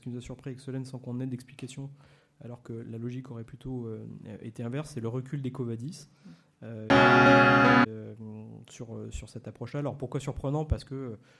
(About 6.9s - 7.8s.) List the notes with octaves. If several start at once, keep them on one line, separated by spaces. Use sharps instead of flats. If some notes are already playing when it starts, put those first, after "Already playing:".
Already playing: C#2 B2 C#4
C#4
B3